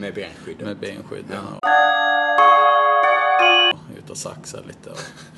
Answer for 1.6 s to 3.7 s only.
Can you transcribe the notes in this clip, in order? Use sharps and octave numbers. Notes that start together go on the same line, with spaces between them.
D4 F5 F#5 D#6 G#6
G#4 C#6
D5 F#5
F4 G5 G#5 D#7 F#7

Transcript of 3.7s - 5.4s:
och ut och saxa lite. Och,